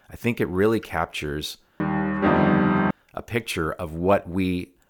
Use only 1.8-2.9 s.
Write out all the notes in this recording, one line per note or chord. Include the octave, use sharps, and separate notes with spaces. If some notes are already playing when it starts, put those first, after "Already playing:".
Already playing: D#2 D#3 G3
G1 F2 D#3 G3